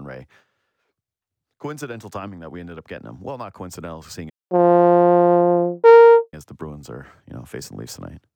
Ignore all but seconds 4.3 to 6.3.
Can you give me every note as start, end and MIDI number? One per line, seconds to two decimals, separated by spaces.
4.53 5.73 53
5.84 6.17 70